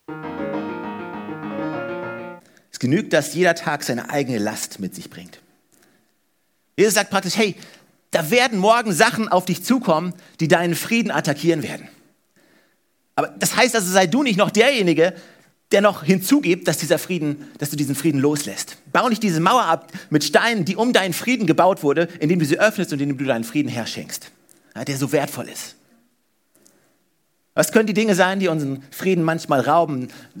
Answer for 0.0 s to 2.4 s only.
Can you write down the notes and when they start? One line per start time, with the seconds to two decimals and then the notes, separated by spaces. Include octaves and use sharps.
0.08 D#3
0.23 F2 A#3 D#4
0.38 D#3 G#3 C#4
0.53 G#2 A#3 D#4
0.68 F3
0.83 G#2
0.99 F3
1.13 G#2
1.28 D#3
1.43 G#2
1.51 C#4
1.58 D#3 D#4
1.73 A#2 C#4 F4
1.88 F3
2.03 A#2
2.18 F3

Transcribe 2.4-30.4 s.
Es genügt, dass jeder Tag seine eigene Last mit sich bringt. Jesus sagt praktisch, hey, da werden morgen Sachen auf dich zukommen, die deinen Frieden attackieren werden. Aber das heißt also, sei du nicht noch derjenige, der noch hinzugibt, dass dieser Frieden, dass du diesen Frieden loslässt. Bau nicht diese Mauer ab mit Steinen, die um deinen Frieden gebaut wurde, indem du sie öffnest und indem du deinen Frieden herschenkst, der so wertvoll ist. Was können die Dinge sein, die unseren Frieden manchmal rauben,